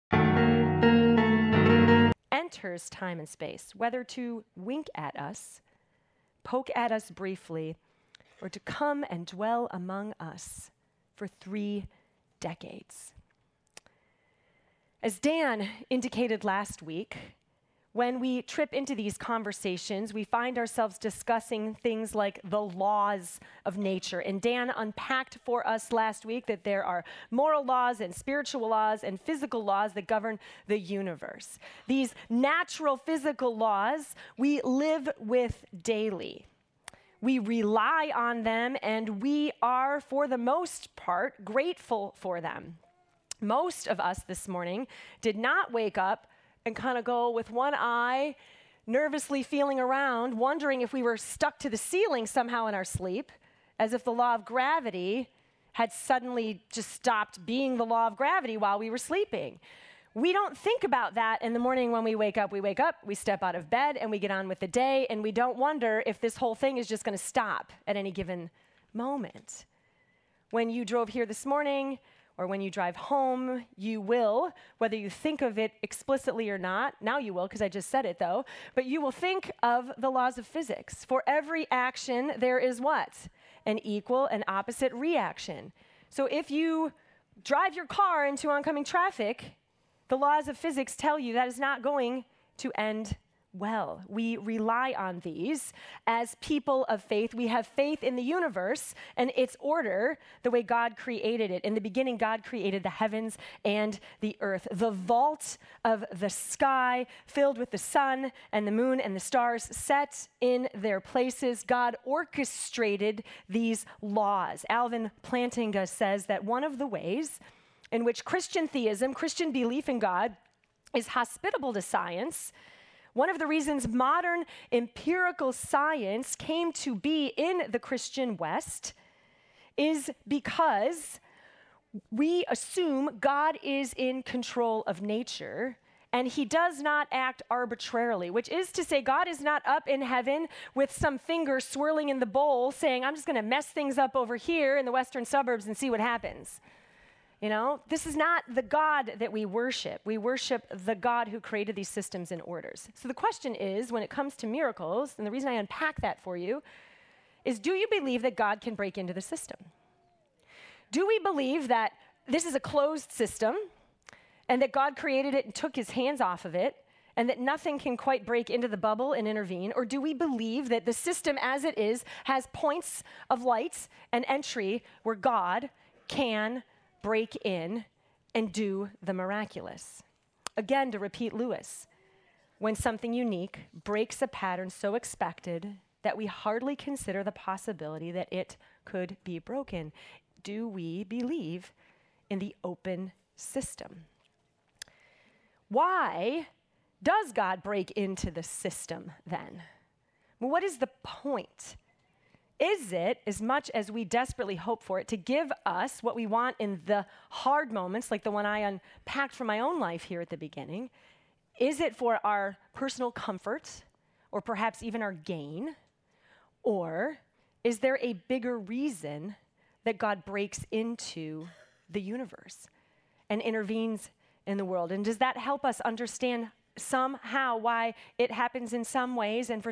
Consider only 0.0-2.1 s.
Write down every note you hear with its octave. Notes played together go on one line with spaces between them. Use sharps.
F#2 D#3 F#3 A3
A#3
A#3
A3
G2 D#3 F#3 A3
A3
A#3
A#3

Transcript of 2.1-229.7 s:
enters time and space, whether to wink at us, poke at us briefly, or to come and dwell among us for three decades. As Dan indicated last week, when we trip into these conversations, we find ourselves discussing things like the laws of nature. And Dan unpacked for us last week that there are moral laws and spiritual laws and physical laws that govern the universe. These natural physical laws we live with daily. We rely on them and we are, for the most part, grateful for them. Most of us this morning did not wake up and kind of go with one eye, nervously feeling around, wondering if we were stuck to the ceiling somehow in our sleep, as if the law of gravity had suddenly just stopped being the law of gravity while we were sleeping. We don't think about that in the morning when we wake up. We wake up, we step out of bed, and we get on with the day, and we don't wonder if this whole thing is just going to stop at any given moment. When you drove here this morning, or when you drive home, you will, whether you think of it explicitly or not, now you will, because I just said it though, but you will think of the laws of physics. For every action, there is what? An equal and opposite reaction. So if you drive your car into oncoming traffic, the laws of physics tell you that is not going to end well. We rely on these as people of faith. We have faith in the universe and its order the way God created it. In the beginning, God created the heavens and the earth, the vault of the sky filled with the sun and the moon and the stars set in their places. God orchestrated these laws. Alvin Plantinga says that one of the ways in which Christian theism, Christian belief in God, is hospitable to science one of the reasons modern empirical science came to be in the Christian West is because we assume God is in control of nature and he does not act arbitrarily, which is to say, God is not up in heaven with some finger swirling in the bowl saying, I'm just going to mess things up over here in the western suburbs and see what happens. You know, this is not the God that we worship. We worship the God who created these systems and orders. So the question is when it comes to miracles, and the reason I unpack that for you is do you believe that God can break into the system? Do we believe that this is a closed system and that God created it and took his hands off of it? and that nothing can quite break into the bubble and intervene? Or do we believe that the system as it is has points of light and entry where God can break in and do the miraculous. Again, to repeat Lewis, when something unique breaks a pattern so expected that we hardly consider the possibility that it could be broken, do we believe in the open system? Why does God break into the system then? what is the point? Is it, as much as we desperately hope for it, to give us what we want in the hard moments, like the one I unpacked from my own life here at the beginning? Is it for our personal comfort or perhaps even our gain? Or is there a bigger reason that God breaks into the universe and intervenes in the world? And does that help us understand somehow why it happens in some ways and for